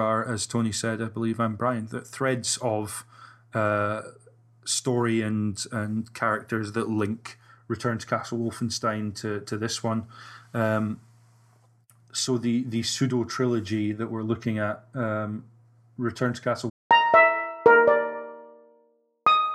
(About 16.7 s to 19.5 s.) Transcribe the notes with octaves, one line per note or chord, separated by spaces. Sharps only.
A#5
E5
A#4
D5
D#6